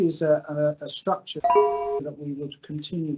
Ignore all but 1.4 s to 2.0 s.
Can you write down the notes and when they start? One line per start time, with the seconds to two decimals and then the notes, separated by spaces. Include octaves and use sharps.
1.44 F5
1.50 B5
1.55 G#4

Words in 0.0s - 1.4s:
is a, a, a, structure